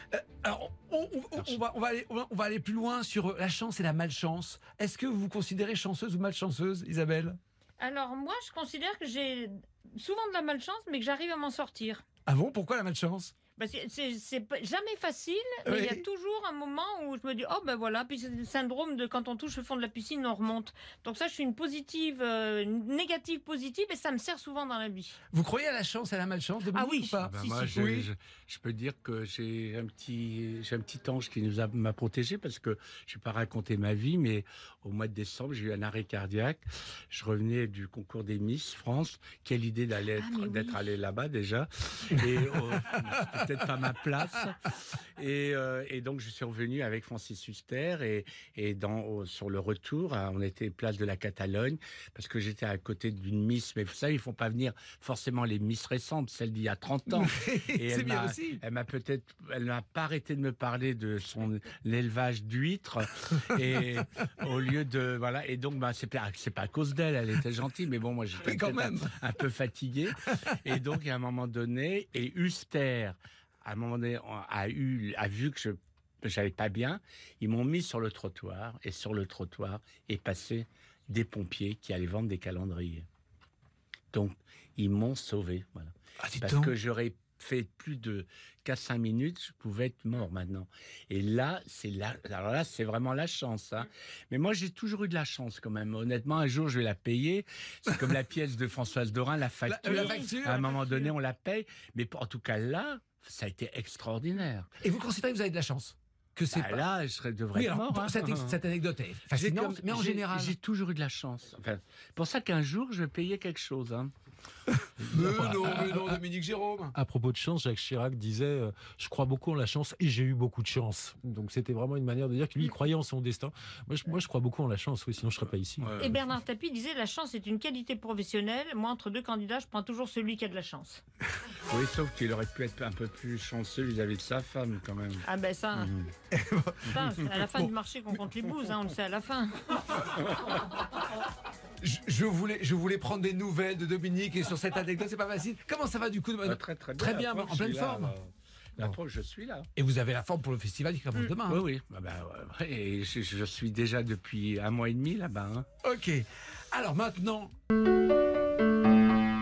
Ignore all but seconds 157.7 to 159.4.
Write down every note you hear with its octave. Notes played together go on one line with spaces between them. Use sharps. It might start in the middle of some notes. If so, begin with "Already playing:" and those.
Already playing: A3
F#4
D4
D4
A3
A2
A2